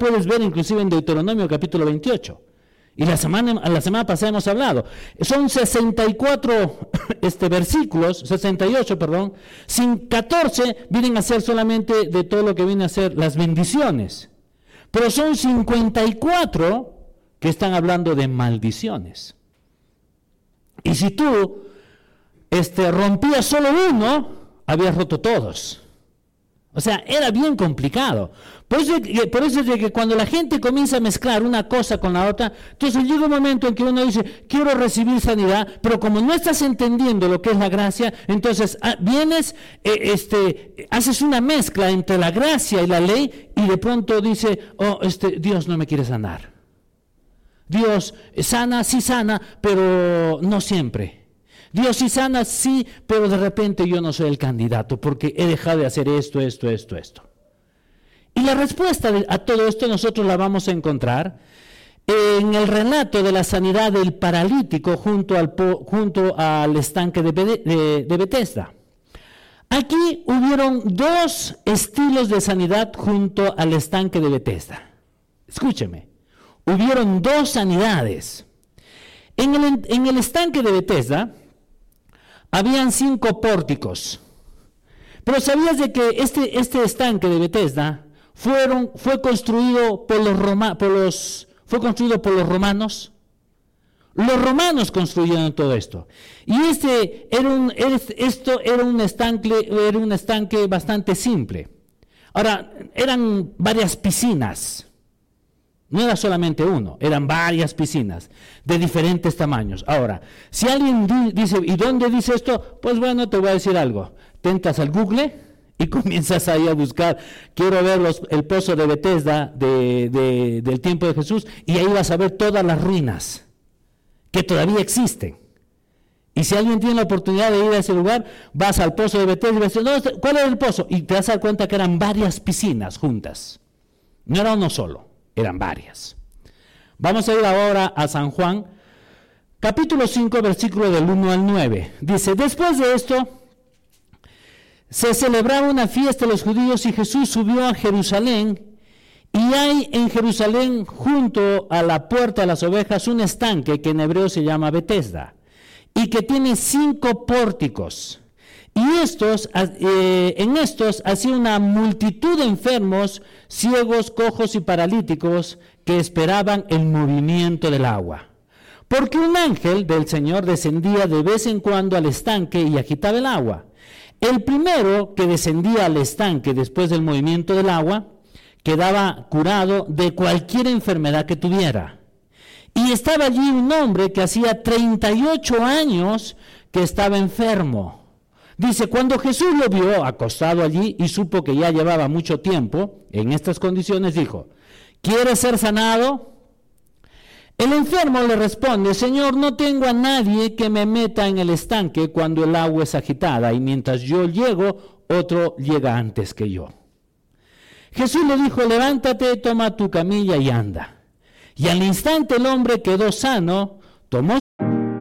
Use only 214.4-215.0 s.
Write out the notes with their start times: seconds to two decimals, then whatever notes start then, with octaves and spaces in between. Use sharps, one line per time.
214.59 A#2 G3 C4 D#4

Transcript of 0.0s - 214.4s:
puedes ver inclusive en Deuteronomio capítulo 28. Y la semana, la semana pasada hemos hablado. Son 64 este, versículos, 68, perdón. Sin 14 vienen a ser solamente de todo lo que viene a ser las bendiciones. Pero son 54 que están hablando de maldiciones. Y si tú este, rompías solo uno, habías roto todos. O sea, era bien complicado. Por eso, por eso es de que cuando la gente comienza a mezclar una cosa con la otra, entonces llega un momento en que uno dice, quiero recibir sanidad, pero como no estás entendiendo lo que es la gracia, entonces ah, vienes, eh, este, haces una mezcla entre la gracia y la ley y de pronto dice, oh, este, Dios no me quiere sanar. Dios sana, sí sana, pero no siempre. Dios sí sana, sí, pero de repente yo no soy el candidato porque he dejado de hacer esto, esto, esto, esto. Y la respuesta a todo esto nosotros la vamos a encontrar en el relato de la sanidad del paralítico junto al, junto al estanque de, Bethesda. Aquí hubieron dos estilos de sanidad junto al estanque de Bethesda. Escúcheme, hubieron dos sanidades. En el, en el estanque de Bethesda, habían cinco pórticos. Pero ¿sabías de que este, este estanque de Bethesda fue, construido por los Roma, por los, fue construido por los romanos? Los romanos construyeron todo esto. Y este era un, esto era un, estanque, era un estanque bastante simple. Ahora, eran varias piscinas. No era solamente uno, eran varias piscinas de diferentes tamaños. Ahora, si alguien dice, ¿y dónde dice esto? Pues bueno, te voy a decir algo. Tentas al Google y comienzas ahí a buscar, quiero ver el pozo de Bethesda del tiempo de Jesús, y ahí vas a ver todas las ruinas que todavía existen. Y si alguien tiene la oportunidad de ir a ese lugar, vas al pozo de Bethesda y vas a decir, ¿cuál es el pozo? Y te das a dar cuenta que eran varias piscinas juntas. No era uno solo eran varias. Vamos a ir ahora a San Juan, capítulo 5, versículo del 1 al 9. Dice, después de esto, se celebraba una fiesta de los judíos y Jesús subió a Jerusalén. Y hay en Jerusalén, junto a la puerta de las ovejas, un estanque que en hebreo se llama Betesda, y que tiene cinco pórticos. Y estos, eh, en estos hacía una multitud de enfermos, ciegos, cojos y paralíticos que esperaban el movimiento del agua. Porque un ángel del Señor descendía de vez en cuando al estanque y agitaba el agua. El primero que descendía al estanque después del movimiento del agua quedaba curado de cualquier enfermedad que tuviera. Y estaba allí un hombre que hacía 38 años que estaba enfermo. Dice, cuando Jesús lo vio acostado allí y supo que ya llevaba mucho tiempo en estas condiciones, dijo, ¿quieres ser sanado? El enfermo le responde, Señor, no tengo a nadie que me meta en el estanque cuando el agua es agitada y mientras yo llego, otro llega antes que yo. Jesús le dijo, levántate, toma tu camilla y anda. Y al instante el hombre quedó sano, tomó